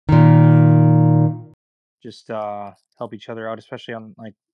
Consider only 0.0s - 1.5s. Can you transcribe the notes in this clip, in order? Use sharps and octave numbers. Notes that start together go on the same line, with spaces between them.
A#2 D#3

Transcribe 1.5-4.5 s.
just uh help each other out, especially on like